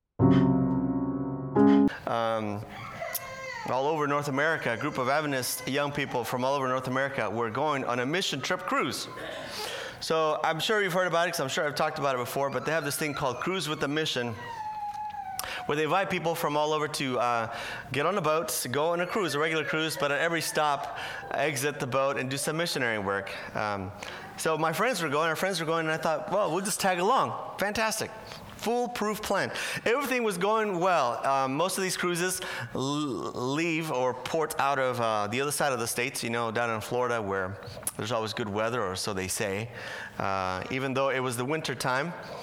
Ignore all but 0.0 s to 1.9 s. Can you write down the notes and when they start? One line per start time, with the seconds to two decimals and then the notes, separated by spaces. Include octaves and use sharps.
0.19 C#2 C3 F#3
1.55 C#3 G#3 C#4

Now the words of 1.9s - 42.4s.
um, all over North America, a group of Adventist young people from all over North America were going on a mission trip cruise. So I'm sure you've heard about it because I'm sure I've talked about it before, but they have this thing called Cruise with a Mission where they invite people from all over to uh, get on a boat, go on a cruise, a regular cruise, but at every stop, exit the boat and do some missionary work. Um, so my friends were going, our friends were going, and I thought, well, we'll just tag along. Fantastic. Foolproof plan. Everything was going well. Um, most of these cruises l- leave or port out of uh, the other side of the states, you know, down in Florida where there's always good weather, or so they say. Uh, even though it was the winter time,